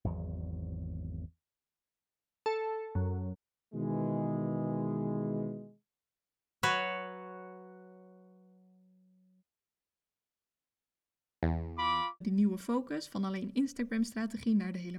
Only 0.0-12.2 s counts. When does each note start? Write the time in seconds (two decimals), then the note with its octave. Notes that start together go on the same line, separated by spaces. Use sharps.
0.04 G#1 E2 F#3 G#3
2.46 A4
2.95 F#2
3.74 B2 D#3 E3 G#3
6.63 F#3 F#4 B4 C#5
11.43 E2
11.78 F4 B5 D6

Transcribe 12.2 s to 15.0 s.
die nieuwe focus van alleen Instagram-strategie naar de hele